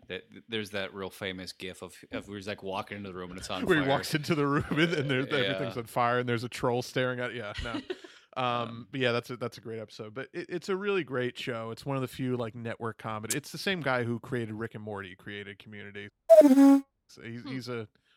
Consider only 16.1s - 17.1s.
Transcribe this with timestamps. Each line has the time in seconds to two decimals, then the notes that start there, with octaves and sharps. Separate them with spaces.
16.30 E5
16.36 D#5
16.42 D4
16.49 C4
16.55 C#4